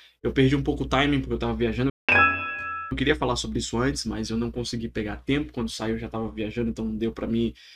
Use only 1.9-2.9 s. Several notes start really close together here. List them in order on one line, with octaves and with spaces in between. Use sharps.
E7 D#7 G#6 E6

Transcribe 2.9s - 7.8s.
Eu queria falar sobre isso antes, mas eu não consegui pegar tempo. Quando saiu eu já estava viajando, então não deu para mim